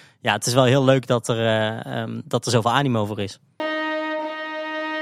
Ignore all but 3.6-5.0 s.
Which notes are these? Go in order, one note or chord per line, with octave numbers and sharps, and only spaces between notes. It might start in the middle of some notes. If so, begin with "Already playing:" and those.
Already playing: D#4
D#4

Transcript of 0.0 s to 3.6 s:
ja, het is wel heel leuk dat er, uh, dat er zoveel animo voor is.